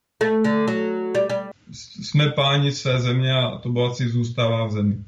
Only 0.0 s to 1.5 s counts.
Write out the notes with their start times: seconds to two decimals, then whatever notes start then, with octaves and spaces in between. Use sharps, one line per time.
0.21 A3
0.44 D3
0.68 F#3
1.15 G3
1.30 G3